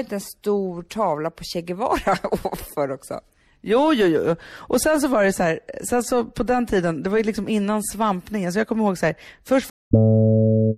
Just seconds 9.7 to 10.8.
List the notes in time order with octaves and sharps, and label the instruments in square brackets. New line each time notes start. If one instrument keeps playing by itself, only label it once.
[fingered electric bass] A2